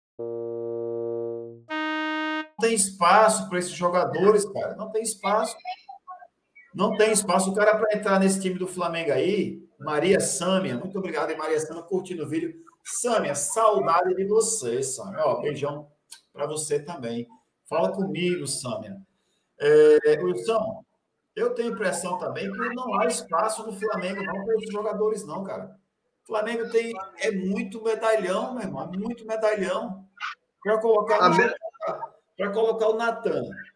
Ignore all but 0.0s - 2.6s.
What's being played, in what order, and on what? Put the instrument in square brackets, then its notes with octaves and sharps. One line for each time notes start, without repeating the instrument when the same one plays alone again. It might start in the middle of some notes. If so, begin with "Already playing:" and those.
[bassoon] A#2
[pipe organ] D#4